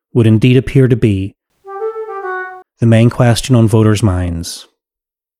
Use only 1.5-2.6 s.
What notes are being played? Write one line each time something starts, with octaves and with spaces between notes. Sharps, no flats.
G4
A4
A4
G4
F#4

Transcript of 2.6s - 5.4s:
the main question on voters' minds.